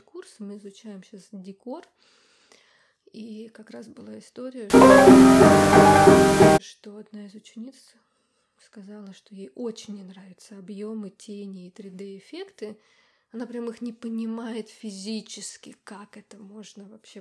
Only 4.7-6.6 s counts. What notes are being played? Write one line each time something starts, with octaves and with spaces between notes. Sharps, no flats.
F2 C3 G3 A#4
C5
C#5
G5
F2 C3 G3
G1 G2 D#3 G3
G1 G2 D#3 G3 G5
G#5
G5
F2 D#3 G3
D#3 G3